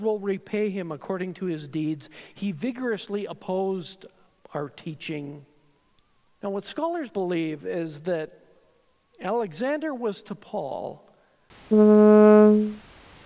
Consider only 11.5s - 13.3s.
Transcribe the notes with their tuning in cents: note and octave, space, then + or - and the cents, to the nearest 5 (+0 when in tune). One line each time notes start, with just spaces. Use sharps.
G#3 +30